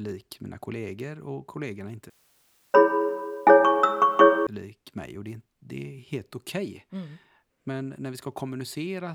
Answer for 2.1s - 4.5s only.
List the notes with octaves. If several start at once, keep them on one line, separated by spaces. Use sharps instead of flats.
E4 G#4 C#5 B5
E4 G#4 C#5 G#5
C#6
E6
C#6
E4 G#4 C#5 C#6